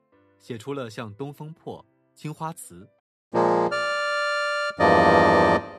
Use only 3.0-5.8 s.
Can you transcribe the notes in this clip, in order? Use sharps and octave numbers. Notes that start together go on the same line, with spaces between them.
A#2 F3 G#3 A#3
D5 F6
E2 G2 F3 A#3 D5 D#5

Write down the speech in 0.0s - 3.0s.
写出了像《东风破》《青花瓷》